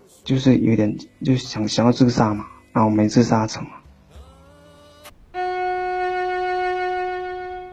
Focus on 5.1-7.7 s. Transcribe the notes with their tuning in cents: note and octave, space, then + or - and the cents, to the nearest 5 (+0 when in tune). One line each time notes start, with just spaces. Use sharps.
F#4 -25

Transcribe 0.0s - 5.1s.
就是有点就想想要自杀嘛。然后没自杀成，